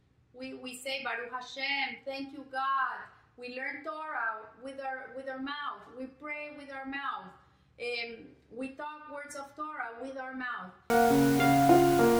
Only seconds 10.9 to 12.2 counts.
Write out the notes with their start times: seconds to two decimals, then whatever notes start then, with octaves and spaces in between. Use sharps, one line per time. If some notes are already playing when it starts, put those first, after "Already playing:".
Already playing: A#3 F5 F#5
11.10 C#3
11.39 C#3 F5
11.69 F4
11.99 A#3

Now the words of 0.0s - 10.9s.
We, we say Baruch Hashem, thank you God. We learn Torah with our, with our mouth. We pray with our mouth. Um, we talk words of Torah with our mouth.